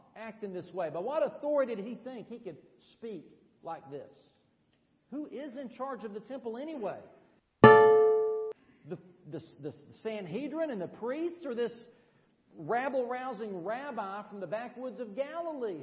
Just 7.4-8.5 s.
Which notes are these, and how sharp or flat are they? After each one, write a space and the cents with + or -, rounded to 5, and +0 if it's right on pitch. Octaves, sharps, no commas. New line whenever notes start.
A4 -15 D5 +0 F5 +0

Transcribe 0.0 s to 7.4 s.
acting this way? By what authority did he think he could speak like this? Who is in charge of the temple anyway?